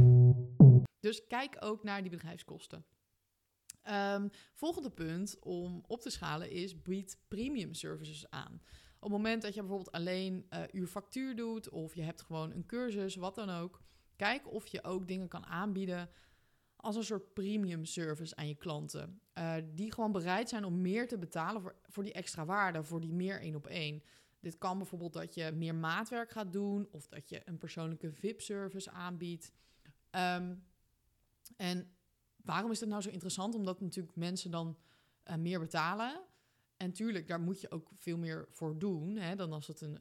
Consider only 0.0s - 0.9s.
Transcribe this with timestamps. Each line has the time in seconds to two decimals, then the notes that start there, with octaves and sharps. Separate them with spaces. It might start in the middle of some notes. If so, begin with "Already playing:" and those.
Already playing: B2
0.60 C3
0.70 B2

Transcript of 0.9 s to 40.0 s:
Dus kijk ook naar die bedrijfskosten. Um, volgende punt om op te schalen is bied premium services aan. Op het moment dat je bijvoorbeeld alleen uh, uw factuur doet of je hebt gewoon een cursus, wat dan ook, kijk of je ook dingen kan aanbieden als een soort premium service aan je klanten. Uh, die gewoon bereid zijn om meer te betalen voor, voor die extra waarde, voor die meer één op één. Dit kan bijvoorbeeld dat je meer maatwerk gaat doen of dat je een persoonlijke VIP-service aanbiedt. Um, en waarom is dat nou zo interessant? Omdat natuurlijk mensen dan uh, meer betalen. En tuurlijk, daar moet je ook veel meer voor doen hè, dan als het een,